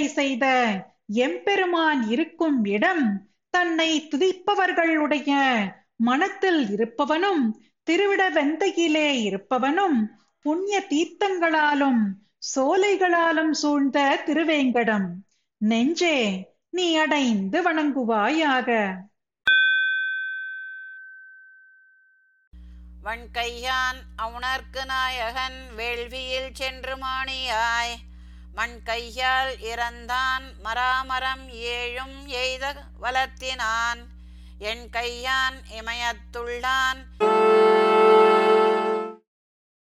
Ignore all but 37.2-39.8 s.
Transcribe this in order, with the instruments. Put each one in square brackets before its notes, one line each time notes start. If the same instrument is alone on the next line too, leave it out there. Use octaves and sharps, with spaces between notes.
[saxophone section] G3 A3 F4 A4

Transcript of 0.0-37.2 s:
செய்த எம்பெருமான் இருக்கும் இடம் தன்னை துதிப்பவர்களுடைய மனத்தில் இருப்பவனும் திருவிட வெந்தையிலே இருப்பவனும் புண்ணிய தீர்த்தங்களாலும் சோலைகளாலும் சூழ்ந்த திருவேங்கடம் நெஞ்சே நீ அடைந்து வணங்குவாயாக. வன்கையான் அவுணர்க்கு நாயகன் வேள்வியில் சென்று மாணியாய் மண் கையால் இறந்தான் மராமரம் ஏழும் எய்த வளர்த்தினான் என் கையான் இமயத்துள்ளான்